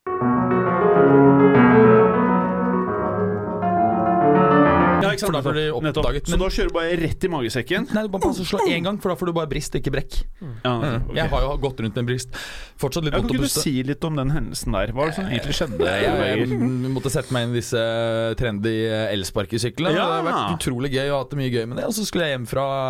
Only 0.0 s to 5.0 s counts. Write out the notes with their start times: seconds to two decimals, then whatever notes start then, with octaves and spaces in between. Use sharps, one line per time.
0.07 F#4
0.21 B2
0.37 F#3
0.51 F#4
0.66 F3
0.81 G#3
0.95 C#3
1.10 C#3
1.25 F#3
1.39 G#4
1.54 B2
1.70 A3
1.85 F#3
1.99 F#3
2.14 B3
2.29 F#3
2.44 F#3
2.58 B3
2.73 F#4
2.88 G#2
3.02 F#3
3.17 G#4
3.32 G#2
3.47 F#3
3.62 F4
3.77 A2
3.92 F#3
4.06 F4
4.21 D3
4.35 F#3
4.51 D4
4.65 F2
4.80 F3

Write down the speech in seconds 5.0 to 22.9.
Ja, for da får de nettopp. oppdaget Så da kjører du bare rett i magesekken. Nei, du bare passer så slå én gang, for da får du bare brist, ikke brekk. Ja, okay. Jeg har jo gått rundt med en brist. Fortsatt litt Ja, vondt kan ikke du si litt om den hendelsen der? Hva er det som egentlig skjedde? Jeg, jeg, måtte sette meg inn i disse trendy elsparkesyklene. Ja. Det har vært utrolig gøy og hatt det mye gøy med det. Og så skulle jeg hjem fra